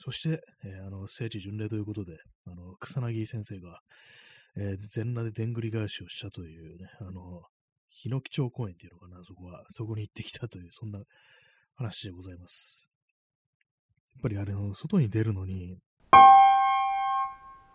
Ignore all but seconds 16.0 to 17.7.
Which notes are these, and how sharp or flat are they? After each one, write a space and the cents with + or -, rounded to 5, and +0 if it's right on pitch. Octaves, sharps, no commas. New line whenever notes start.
G5 +0 C6 +45